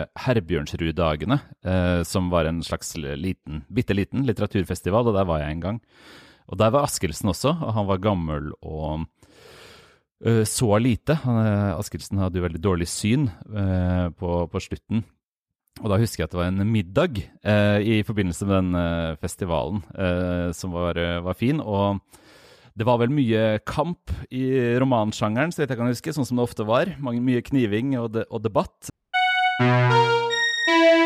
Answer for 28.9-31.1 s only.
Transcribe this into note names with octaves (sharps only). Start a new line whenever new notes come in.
F#5
B2
A#4
A#6
E4